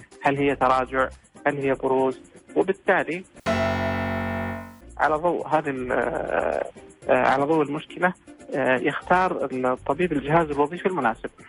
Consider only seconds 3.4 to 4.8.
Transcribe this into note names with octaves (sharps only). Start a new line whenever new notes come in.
F#1 E5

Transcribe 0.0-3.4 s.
هل هي تراجع؟ هل هي بروز؟ وبالتالي